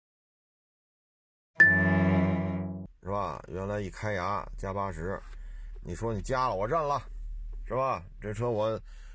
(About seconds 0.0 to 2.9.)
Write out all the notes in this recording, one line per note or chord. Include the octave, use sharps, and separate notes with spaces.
F#2 E3 A6